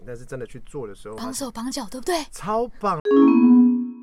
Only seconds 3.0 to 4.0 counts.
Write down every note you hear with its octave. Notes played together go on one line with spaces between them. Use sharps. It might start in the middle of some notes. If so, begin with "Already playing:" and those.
G#4
C#4
E4
A#3
B3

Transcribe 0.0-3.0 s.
但是真的去做的时候，绑手绑脚，对不对？超棒。